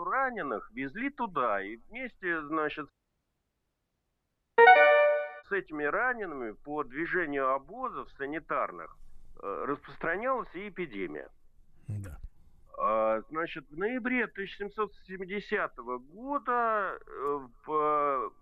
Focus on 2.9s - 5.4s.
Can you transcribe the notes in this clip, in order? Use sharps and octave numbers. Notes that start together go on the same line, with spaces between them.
A#4
F#5
D5